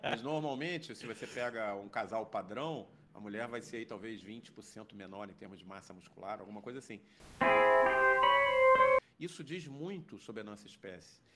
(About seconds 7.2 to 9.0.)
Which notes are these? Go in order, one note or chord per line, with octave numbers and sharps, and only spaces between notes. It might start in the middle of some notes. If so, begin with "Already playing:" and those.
C4 E4 G#4
G4 C5
C#5 B5
C5
C5 C#5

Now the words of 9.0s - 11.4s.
Isso diz muito sobre a nossa espécie.